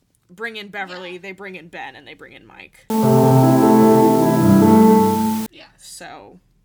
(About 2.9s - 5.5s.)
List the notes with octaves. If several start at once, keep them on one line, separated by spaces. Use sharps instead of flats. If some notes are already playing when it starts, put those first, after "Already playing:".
Already playing: A3
C3
C3
E4
A3
C3
E3
E4
G2
A3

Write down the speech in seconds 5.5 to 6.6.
Yeah. So